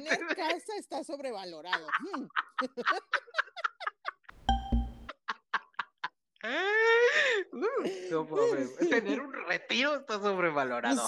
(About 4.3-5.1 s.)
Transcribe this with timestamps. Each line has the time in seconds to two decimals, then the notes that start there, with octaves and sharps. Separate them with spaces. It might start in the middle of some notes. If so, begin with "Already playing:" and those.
4.49 A#1 G5
4.72 A#1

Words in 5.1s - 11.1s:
No Tener un retiro está sobrevalorado.